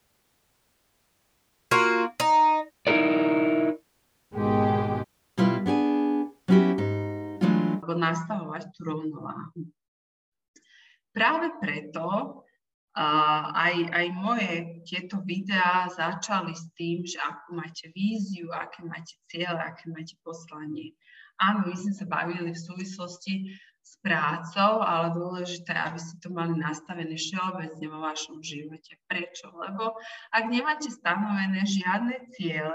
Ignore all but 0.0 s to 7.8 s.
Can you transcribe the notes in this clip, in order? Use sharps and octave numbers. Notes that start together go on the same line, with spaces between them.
A#3 F4 F#4
D#4
D#4 E4 G4 A4 A#4 D5
G#1 B2 D#3 G#3 G4
B2 G3 E4 F4 B4 F5
B3 D4 G#4 G#5
F#3 B3 C#4 E4 F#4 G4
G#2 D#4
E3 F#3 G#3 A3 D4 F4